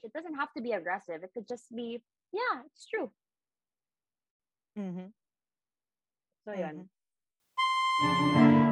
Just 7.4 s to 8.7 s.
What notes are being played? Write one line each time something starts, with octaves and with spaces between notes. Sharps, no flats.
C6
F2 C#3 D4
D3 A#3 E4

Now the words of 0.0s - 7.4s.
It doesn't have to be aggressive. It could just be, yeah, it's true. Mhm. So, yun.